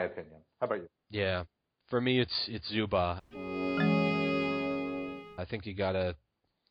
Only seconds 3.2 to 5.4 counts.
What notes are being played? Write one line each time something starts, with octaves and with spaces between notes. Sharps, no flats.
F#2 C#4 G#4
E3 G#3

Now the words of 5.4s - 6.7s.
I think you gotta.